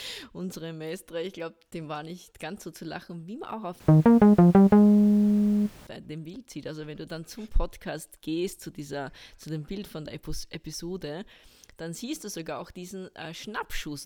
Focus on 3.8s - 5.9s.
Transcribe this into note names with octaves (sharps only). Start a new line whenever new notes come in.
D#3
A#3
G#3
F3
G3
G#3